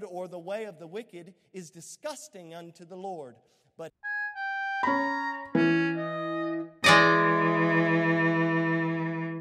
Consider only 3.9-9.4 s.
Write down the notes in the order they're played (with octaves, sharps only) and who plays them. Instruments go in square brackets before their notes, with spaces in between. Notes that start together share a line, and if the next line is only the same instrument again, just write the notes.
[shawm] G#5
G5
[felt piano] C#4 B5 [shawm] A#5
[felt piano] E3 [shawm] C#4
[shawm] D#5
[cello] E3 [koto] G#3 D5 D#5